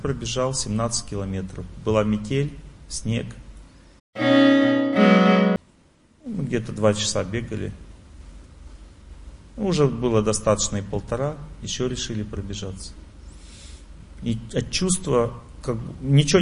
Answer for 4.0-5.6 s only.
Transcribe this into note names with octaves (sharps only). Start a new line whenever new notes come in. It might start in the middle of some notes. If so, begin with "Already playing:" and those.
B2 C#4 D#4
F#3 G#3 B3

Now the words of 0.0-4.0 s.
пробежал 17 километров. Была метель, снег.